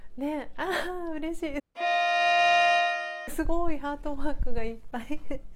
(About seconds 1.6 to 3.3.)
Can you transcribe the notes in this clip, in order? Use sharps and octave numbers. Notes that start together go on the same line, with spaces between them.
F4 D#5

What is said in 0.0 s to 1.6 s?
ね、ああ、嬉しい。